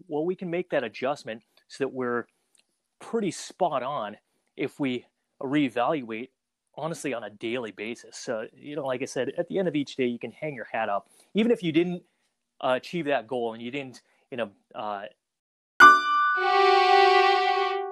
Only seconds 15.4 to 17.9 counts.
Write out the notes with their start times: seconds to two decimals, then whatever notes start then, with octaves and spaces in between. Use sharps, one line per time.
15.80 D6 F#6
16.39 F#4 G4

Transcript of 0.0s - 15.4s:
Well, we can make that adjustment so that we're pretty spot on if we reevaluate honestly on a daily basis. So, you know, like I said, at the end of each day, you can hang your hat up, even if you didn't uh, achieve that goal and you didn't, you know, uh,